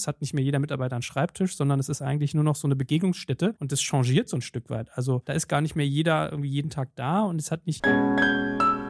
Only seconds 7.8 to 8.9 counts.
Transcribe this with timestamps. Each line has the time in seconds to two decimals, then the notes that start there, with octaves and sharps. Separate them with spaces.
7.84 B2 G#3 C#4 G#6
8.18 G#6
8.22 G6
8.60 E6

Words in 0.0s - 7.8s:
Es hat nicht mehr jeder Mitarbeiter einen Schreibtisch, sondern es ist eigentlich eigentlich nur noch so eine Begegnungsstätte und das changiert so ein Stück weit. Also da ist gar nicht mehr jeder irgendwie jeden Tag da und es hat nicht